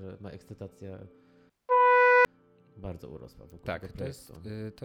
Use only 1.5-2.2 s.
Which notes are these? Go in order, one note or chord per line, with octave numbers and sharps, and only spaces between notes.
B4